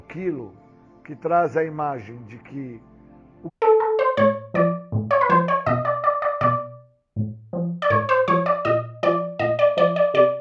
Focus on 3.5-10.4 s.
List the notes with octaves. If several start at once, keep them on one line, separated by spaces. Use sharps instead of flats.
A4
A4
C5
A2 C#5
F3 D5
A2
C#5
B4
F3 C5
C#5
B2 D#5
D5
D5
D5
B2 D5
A2
F3
D5
A2 C#5
C5
F3 C#5
D5
A#2 D#5
F3 D5
A#2 D#5
D5
F3 D5
D5
C3 D5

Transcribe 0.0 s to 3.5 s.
quilo, que traz a imagem de que o